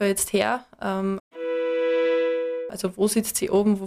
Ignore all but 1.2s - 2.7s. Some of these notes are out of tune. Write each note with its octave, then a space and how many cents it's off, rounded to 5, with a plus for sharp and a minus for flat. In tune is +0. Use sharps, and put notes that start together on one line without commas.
E4 +10 B4 +0